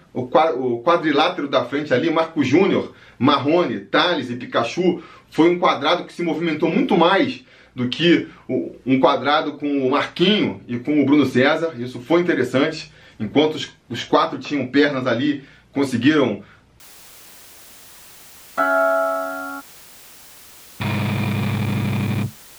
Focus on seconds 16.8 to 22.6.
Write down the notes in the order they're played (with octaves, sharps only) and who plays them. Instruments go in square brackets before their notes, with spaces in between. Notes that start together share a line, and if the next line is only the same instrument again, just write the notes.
[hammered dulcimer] C#4 E5 F#5
[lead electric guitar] C2 G#2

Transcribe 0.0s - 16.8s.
O quadrilátero da frente ali, Marco Júnior, Marrone, Thales e Pikachu, foi um quadrado que se movimentou muito mais do que um quadrado com o Marquinho e com o Bruno César. Isso foi interessante. Enquanto os, os quatro tinham pernas ali, conseguiram